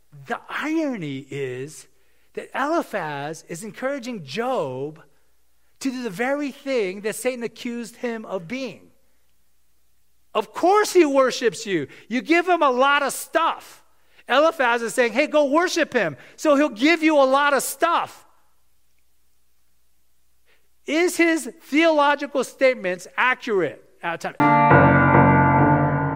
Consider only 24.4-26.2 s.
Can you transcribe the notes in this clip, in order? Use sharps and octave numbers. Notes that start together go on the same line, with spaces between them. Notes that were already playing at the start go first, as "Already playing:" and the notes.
Already playing: D3 A#3 D4
F#1
F#1
D3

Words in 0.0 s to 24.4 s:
The irony is that Eliphaz is encouraging Job to do the very thing that Satan accused him of being. Of course, he worships you. You give him a lot of stuff. Eliphaz is saying, hey, go worship him. So he'll give you a lot of stuff. Is his theological statements accurate uh, at time?